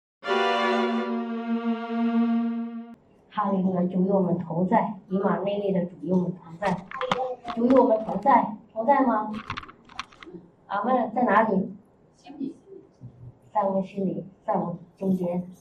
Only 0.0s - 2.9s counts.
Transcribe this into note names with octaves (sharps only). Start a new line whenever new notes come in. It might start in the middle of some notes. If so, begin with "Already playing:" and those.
A#3 F#4 G4 B4 D5 F5
A#3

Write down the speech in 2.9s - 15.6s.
哈利路亚，主与我们同在，以马内利的主与我们同在，主与我们同在，同在吗？阿门，在哪里？在我们心里，在我们中间，